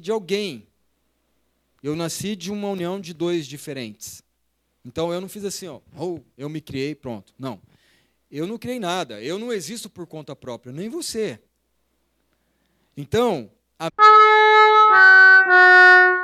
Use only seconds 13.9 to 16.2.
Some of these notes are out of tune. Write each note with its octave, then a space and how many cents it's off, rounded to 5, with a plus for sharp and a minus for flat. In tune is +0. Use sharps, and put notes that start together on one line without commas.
A4 -40
F#4 +40
F#4 -25